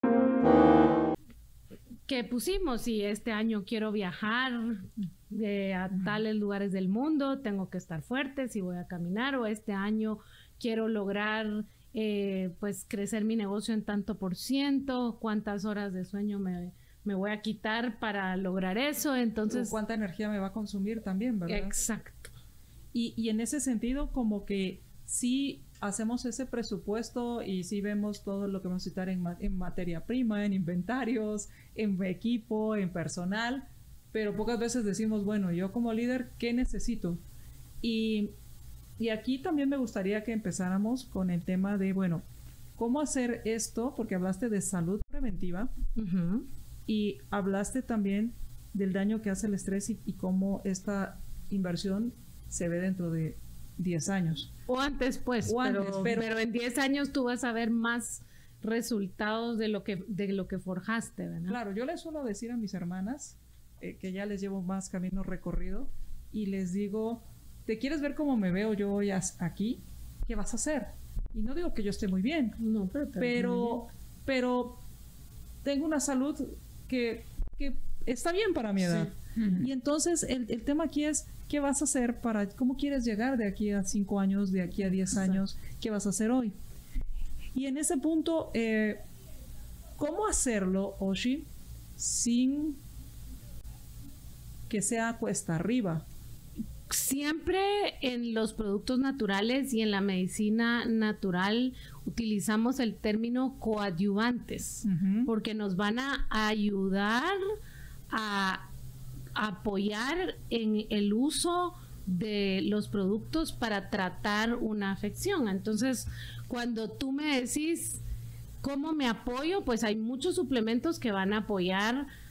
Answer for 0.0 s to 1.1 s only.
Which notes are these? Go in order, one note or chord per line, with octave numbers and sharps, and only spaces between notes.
A#3 C4
D#2 D#3 E3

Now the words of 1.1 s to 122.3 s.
que pusimos. Si este año quiero viajar a tales lugares del mundo, tengo que estar fuerte, si voy a caminar, o este año quiero lograr eh, pues crecer mi negocio en tanto por ciento, cuántas horas de sueño me, me voy a quitar para lograr eso, entonces... ¿Cuánta energía me va a consumir también, verdad? Exacto. Y, y en ese sentido, como que sí hacemos ese presupuesto y sí vemos todo lo que vamos a citar en, en materia prima, en inventarios, en equipo, en personal, pero pocas veces decimos, bueno, yo como líder, ¿qué necesito? Y, y aquí también me gustaría que empezáramos con el tema de, bueno, ¿cómo hacer esto? Porque hablaste de salud preventiva. Y hablaste también del daño que hace el estrés y, cómo esta inversión se ve dentro de 10 años. O antes, pues, pero, en 10 años tú vas a ver más resultados de lo que, de lo que forjaste, ¿verdad? Claro, yo les suelo decir a mis hermanas, eh, que ya les llevo más camino recorrido, y les digo, ¿te quieres ver cómo me veo yo hoy aquí? ¿Qué vas a hacer? Y no digo que yo esté muy bien, no, pero, pero, pero tengo una salud que, está bien para mi edad. Y entonces el, tema aquí es, ¿qué vas a hacer para, cómo quieres llegar de aquí a cinco años, de aquí a diez años? ¿Qué vas a hacer hoy? Y en ese punto, eh, ¿cómo hacerlo, Oshi, sin que sea cuesta arriba? Siempre en los productos naturales y en la medicina natural utilizamos el término coadyuvantes porque nos van a ayudar a apoyar en el uso de los productos para tratar una afección. Entonces, cuando tú me decís cómo me apoyo, pues hay muchos suplementos que van a apoyar